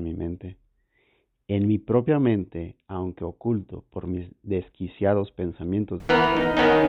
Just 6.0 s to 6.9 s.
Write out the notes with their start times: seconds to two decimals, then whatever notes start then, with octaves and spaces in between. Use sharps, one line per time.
6.09 E3 B3 A#4 B4
6.37 D#4
6.57 D#3 B3 C#4 D#4